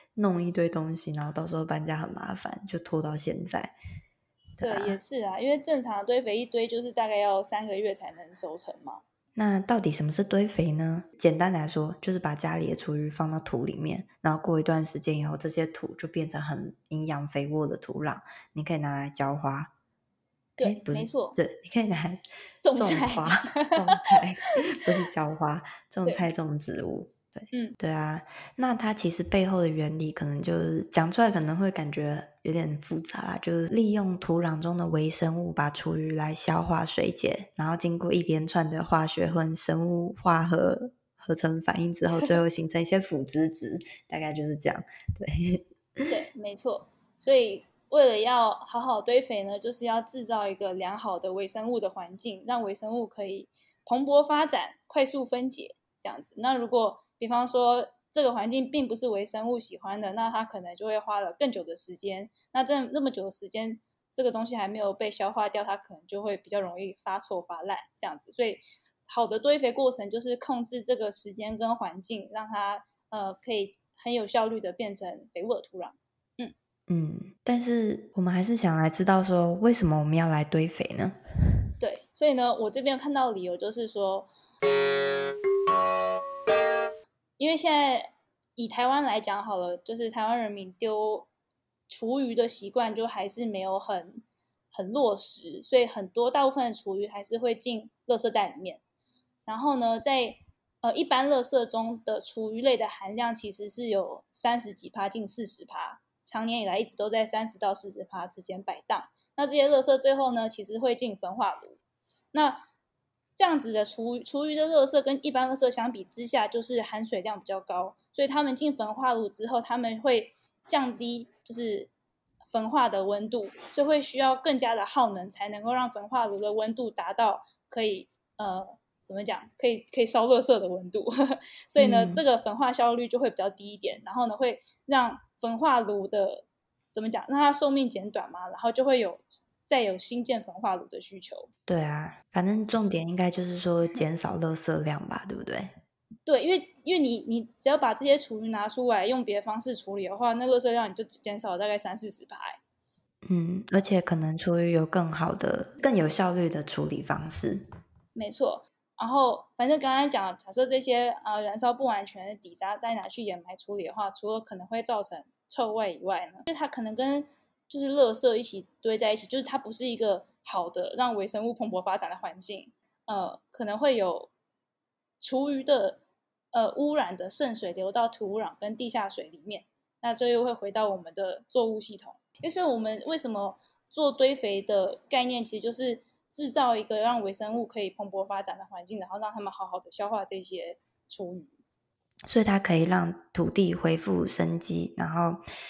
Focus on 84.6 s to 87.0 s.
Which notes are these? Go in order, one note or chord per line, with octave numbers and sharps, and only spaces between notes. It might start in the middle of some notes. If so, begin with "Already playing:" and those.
C#3 F#3 G#4
G4
F#2 C#6
A#3 G4 A4 D#5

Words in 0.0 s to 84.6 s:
弄一堆东西，然后到时候搬家很麻烦，就拖到现在。对，啊、对，也是啊，因为正常的堆肥一堆就是大概要三个月才能收成嘛。那到底什么是堆肥呢？简单来说，就是把家里的厨余放到土里面，然后过一段时间以后，这些土就变成很营养肥沃的土壤，你可以拿来浇花。对，不是，没错，对，你可以拿来种花、种菜，不是浇花，种菜、种植物。对，嗯，对啊，那它其实背后的原理可能就是讲出来可能会感觉有点复杂啦，就是利用土壤中的微生物把厨余来消化水解，然后经过一连串的化学或生物化合合成反应之后，最后形成一些腐殖质，大概就是这样。对，对，没错。所以为了要好好堆肥呢，就是要制造一个良好的微生物的环境，让微生物可以蓬勃发展、快速分解，这样子。那如果比方说，这个环境并不是微生物喜欢的，那它可能就会花了更久的时间。那这那么久的时间，这个东西还没有被消化掉，它可能就会比较容易发臭发烂这样子。所以，好的堆肥过程就是控制这个时间跟环境，让它呃可以很有效率的变成肥沃的土壤。嗯嗯，但是我们还是想来知道说，为什么我们要来堆肥呢？对，所以呢，我这边看到的理由就是说，